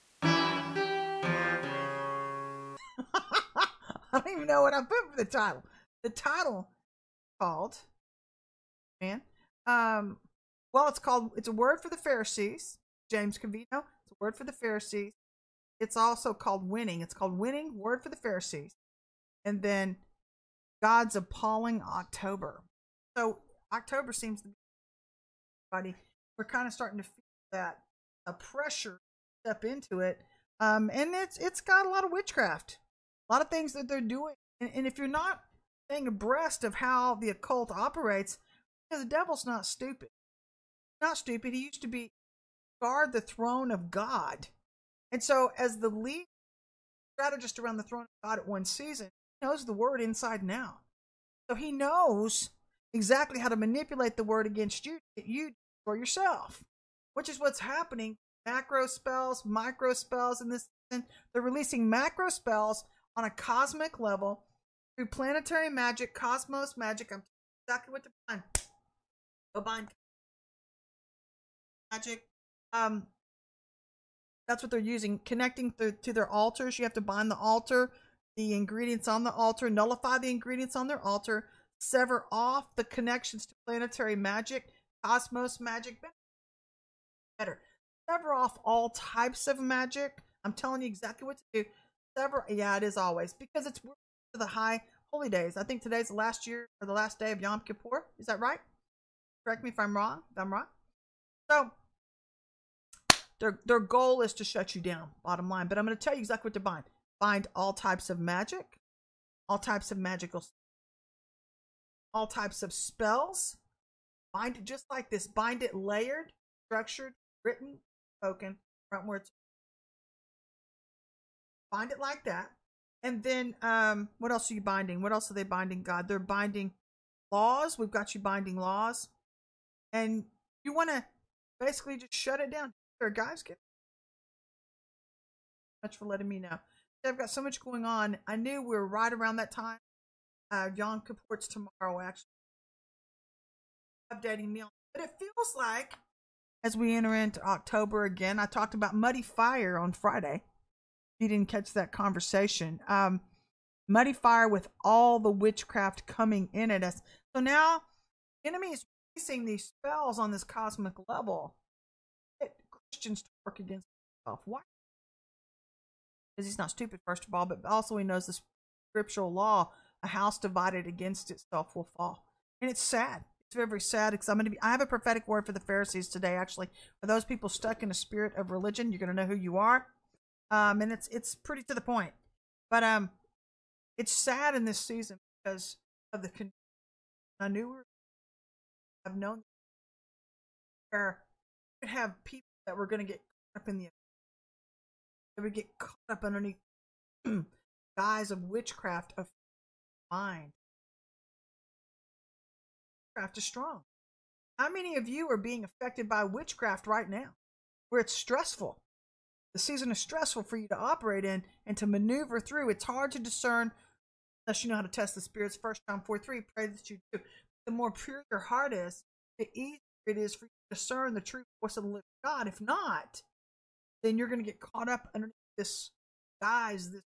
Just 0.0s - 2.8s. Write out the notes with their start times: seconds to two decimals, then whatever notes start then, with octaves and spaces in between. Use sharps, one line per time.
0.22 F#2 E3 E4
0.75 G4
1.23 E2 F3
1.63 C#3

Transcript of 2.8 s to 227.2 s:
I don't even know what I put for the title. The title called man. Um, well, it's called. It's a word for the Pharisees. James Cavino. It's a word for the Pharisees. It's also called winning. It's called winning. Word for the Pharisees. And then God's appalling October. So October seems to be buddy. We're kind of starting to feel that a pressure step into it. Um, and it's it's got a lot of witchcraft, a lot of things that they're doing. And, and if you're not staying abreast of how the occult operates, you know, the devil's not stupid. Not stupid. He used to be guard the throne of God. And so as the lead strategist around the throne of God at one season, knows the word inside and out. So he knows exactly how to manipulate the word against you, you for yourself, which is what's happening. Macro spells, micro spells, and this they're releasing macro spells on a cosmic level through planetary magic, cosmos magic. I'm exactly what to bind. Go bind magic. Um, that's what they're using. Connecting to their altars, you have to bind the altar the ingredients on the altar, nullify the ingredients on their altar, sever off the connections to planetary magic, cosmos magic, better. Sever off all types of magic. I'm telling you exactly what to do. Sever, yeah, it is always because it's the high holy days. I think today's the last year or the last day of Yom Kippur. Is that right? Correct me if I'm wrong. If I'm wrong. So their their goal is to shut you down. Bottom line. But I'm going to tell you exactly what to bind bind all types of magic, all types of magical, all types of spells. Bind it just like this. Bind it layered, structured, written, spoken, frontwards. Bind it like that. And then um, what else are you binding? What else are they binding, God? They're binding laws. We've got you binding laws. And you want to basically just shut it down. There, guys, get much for letting me know. I've got so much going on. I knew we were right around that time. Uh, Yom Kippur's tomorrow, actually. Updating me on, but it feels like as we enter into October again. I talked about Muddy Fire on Friday. If You didn't catch that conversation. Um, Muddy Fire with all the witchcraft coming in at us. So now, enemy is releasing these spells on this cosmic level. Christians to work against themselves. Why because he's not stupid, first of all, but also he knows the scriptural law a house divided against itself will fall. And it's sad. It's very, sad because I'm going to be. I have a prophetic word for the Pharisees today. Actually, for those people stuck in a spirit of religion, you're going to know who you are, um, and it's it's pretty to the point. But um, it's sad in this season because of the. I knew we I've known where you have people that were going to get up in the. Would get caught up underneath guise of witchcraft of mind witchcraft is strong. How many of you are being affected by witchcraft right now, where it's stressful? The season is stressful for you to operate in and to maneuver through. It's hard to discern unless you know how to test the spirits. First John 4 3, pray that you do. The more pure your heart is, the easier it is for you to discern the true voice of the living God. If not, then you're going to get caught up underneath this guise, this